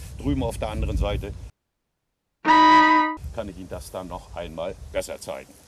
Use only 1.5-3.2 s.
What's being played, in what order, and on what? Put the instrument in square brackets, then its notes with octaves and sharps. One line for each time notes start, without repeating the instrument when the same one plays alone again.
[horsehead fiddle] D#4 B5